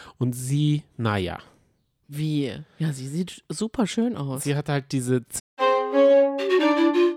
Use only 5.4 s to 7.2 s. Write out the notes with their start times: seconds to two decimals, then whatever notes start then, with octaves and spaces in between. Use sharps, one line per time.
5.59 C4 G#4 C5
5.93 C#4 C#5
6.38 G4
6.49 F#4
6.59 D4 D#4 D5
6.76 E4
6.93 F4